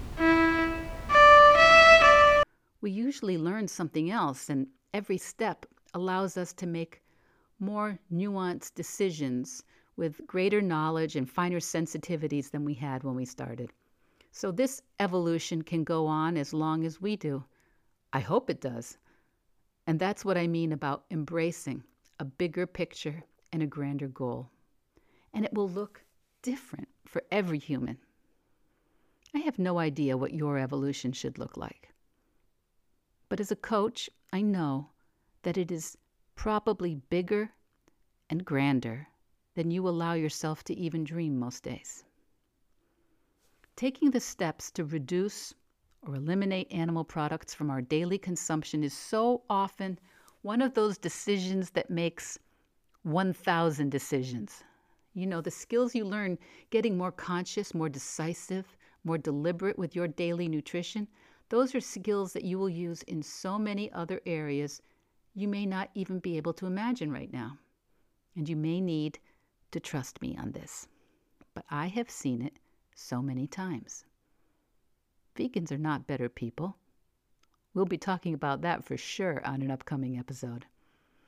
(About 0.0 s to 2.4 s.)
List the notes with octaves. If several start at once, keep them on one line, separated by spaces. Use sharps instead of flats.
E4
D5
E5
D5